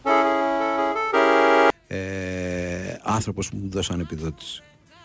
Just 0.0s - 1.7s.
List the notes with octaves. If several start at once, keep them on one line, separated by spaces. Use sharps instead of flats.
C#4 E4 G#4 A4
G#4
A4
G#4
A4
C#4 E4 G4 G#4 A#4